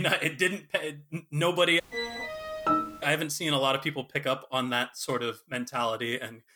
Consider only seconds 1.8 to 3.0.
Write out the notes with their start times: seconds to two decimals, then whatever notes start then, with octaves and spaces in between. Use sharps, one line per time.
1.93 A#3 B6
2.24 D#5
2.67 E6